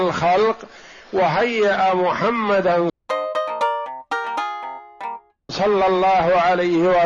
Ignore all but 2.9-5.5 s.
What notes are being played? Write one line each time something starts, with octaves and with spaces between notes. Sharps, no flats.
D3 C5 D#5
C5 D#5
F3 A#3
A#4 D5
C3
G4 A#4
G3 A#3
F4 G#4
C3
G3 A#3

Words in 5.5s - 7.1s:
صلى الله عليه